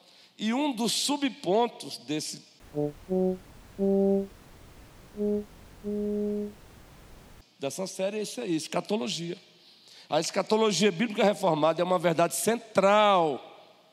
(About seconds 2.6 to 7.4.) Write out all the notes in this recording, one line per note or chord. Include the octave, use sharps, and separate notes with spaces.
D3
F#3
G3
G#3
G#3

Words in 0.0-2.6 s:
E um dos subpontos desse,